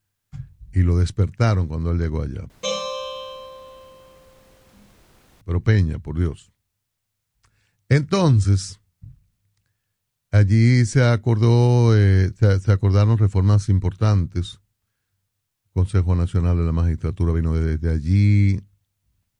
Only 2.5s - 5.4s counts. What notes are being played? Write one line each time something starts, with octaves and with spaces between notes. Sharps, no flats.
C5 D5 G5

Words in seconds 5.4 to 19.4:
Pero Peña, por Dios. Entonces, allí se acordó, eh, se, acordaron reformas importantes. Consejo Nacional de la Magistratura vino desde allí.